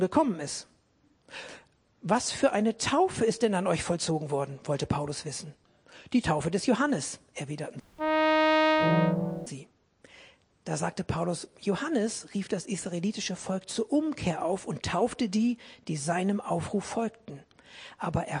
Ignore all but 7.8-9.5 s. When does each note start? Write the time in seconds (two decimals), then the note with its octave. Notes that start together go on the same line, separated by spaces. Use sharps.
8.01 D#4
8.80 D3 E3 F#3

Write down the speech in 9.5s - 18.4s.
sie. Da sagte Paulus, Johannes rief das israelitische Volk zur Umkehr auf und taufte die, die seinem Aufruf folgten. Aber er